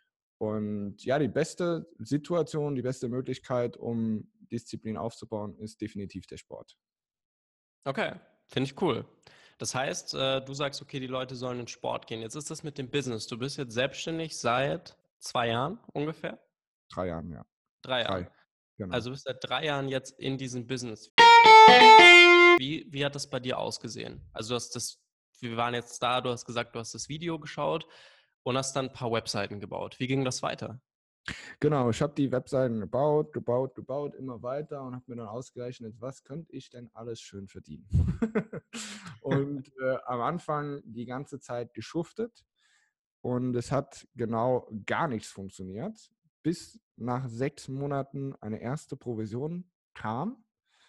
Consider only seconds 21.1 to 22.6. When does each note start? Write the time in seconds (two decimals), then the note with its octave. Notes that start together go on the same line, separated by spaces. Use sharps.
21.19 A#4
21.46 A4
21.68 B3
21.81 A4
21.99 F4